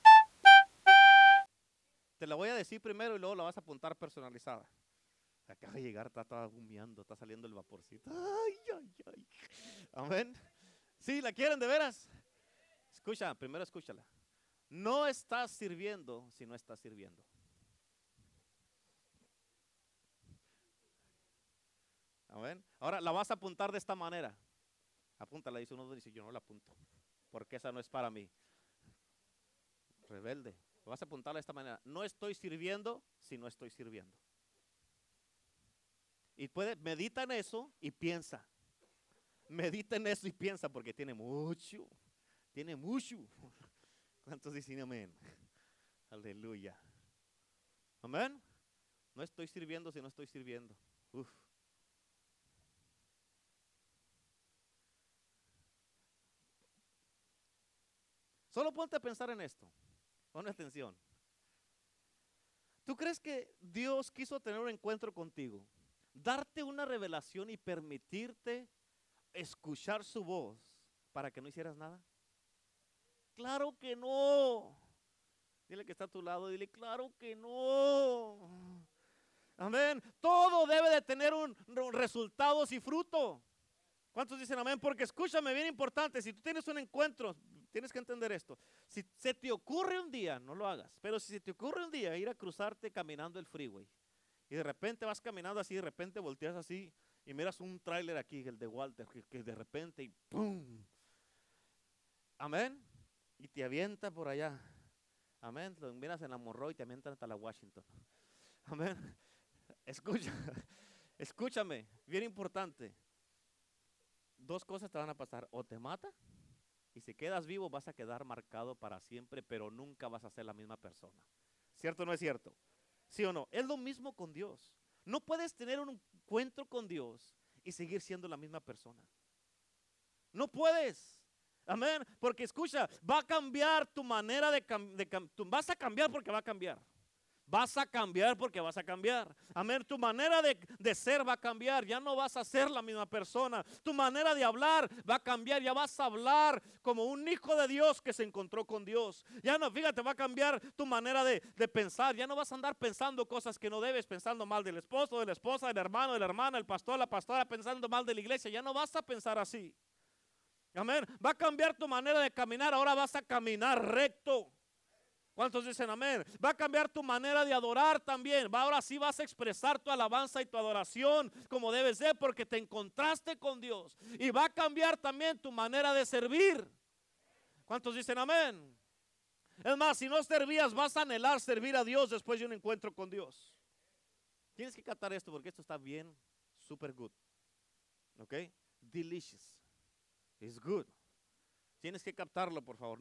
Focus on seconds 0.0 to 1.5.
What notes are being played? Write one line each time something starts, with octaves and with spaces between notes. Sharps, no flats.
A5
G5
G5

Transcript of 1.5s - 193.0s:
Te la voy a decir primero y luego la vas a apuntar personalizada. Acaba de llegar, está, está humeando, está saliendo el vaporcito. Ay, ay, ay. Amén. ¿Sí? ¿La quieren de veras? Escucha, primero escúchala. No estás sirviendo si no estás sirviendo. Amén. Ahora la vas a apuntar de esta manera. Apúntala, dice uno, dice yo no la apunto, porque esa no es para mí rebelde. vas a apuntar de esta manera. No estoy sirviendo si no estoy sirviendo. Y puede, medita en eso y piensa. Medita en eso y piensa porque tiene mucho. Tiene mucho. ¿Cuántos dicen amén? Aleluya. Amén. No estoy sirviendo si no estoy sirviendo. Solo ponte a pensar en esto. Pon atención. ¿Tú crees que Dios quiso tener un encuentro contigo? Darte una revelación y permitirte escuchar su voz para que no hicieras nada? Claro que no. Dile que está a tu lado, dile, claro que no. Amén. Todo debe de tener un, resultados y fruto. ¿Cuántos dicen amén? Porque escúchame, bien importante, si tú tienes un encuentro, tienes que entender esto. Si se te ocurre un día, no lo hagas, pero si se te ocurre un día ir a cruzarte caminando el freeway y de repente vas caminando así, de repente volteas así y miras un tráiler aquí, el de Walter, que, de repente y ¡pum! Amén. Y te avienta por allá. Amén. Lo miras en la morro y te avientan hasta la Washington. Amén. Escucha, escúchame, bien importante dos cosas te van a pasar. O te mata y si quedas vivo vas a quedar marcado para siempre, pero nunca vas a ser la misma persona. ¿Cierto o no es cierto? ¿Sí o no? Es lo mismo con Dios. No puedes tener un encuentro con Dios y seguir siendo la misma persona. No puedes. Amén. Porque escucha, va a cambiar tu manera de, de vas a cambiar porque va a cambiar. Vas a cambiar porque vas a cambiar. Amén. Tu manera de, ser va a cambiar. Ya no vas a ser la misma persona. Tu manera de hablar va a cambiar. Ya vas a hablar como un hijo de Dios que se encontró con Dios. Ya no, fíjate, va a cambiar tu manera de, de pensar. Ya no vas a andar pensando cosas que no debes, pensando mal del esposo, de la esposa, del hermano, de la hermana, el pastor, la pastora, pensando mal de la iglesia. Ya no vas a pensar así. Amén. Va a cambiar tu manera de caminar. Ahora vas a caminar recto. ¿Cuántos dicen amén? Va a cambiar tu manera de adorar también. Ahora sí vas a expresar tu alabanza y tu adoración como debe ser porque te encontraste con Dios. Y va a cambiar también tu manera de servir. ¿Cuántos dicen amén? Es más, si no servías, vas a anhelar servir a Dios después de un encuentro con Dios. Tienes que captar esto porque esto está bien, super good. ¿Ok? Delicious. It's good. Tienes que captarlo, por favor.